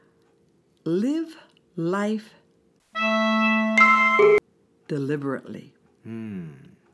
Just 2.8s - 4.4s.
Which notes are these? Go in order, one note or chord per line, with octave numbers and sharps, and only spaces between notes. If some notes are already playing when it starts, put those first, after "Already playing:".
A3 E5
C6 E6 C7
G#4 A4